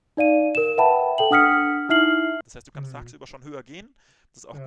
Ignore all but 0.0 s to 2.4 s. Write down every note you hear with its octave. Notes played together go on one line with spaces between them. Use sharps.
D#4 D5 F5 D#7
A#4 E7
B4 E5 F#5 G5 A5 B5
A4 G5 F#7
D4 F#5 D#6 F6 B6 C#7
D#4 E4 E5 F6 C7 F#7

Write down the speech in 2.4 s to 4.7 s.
Das heißt, du kannst Mhm. tagsüber schon höher gehen. Das ist auch Ja.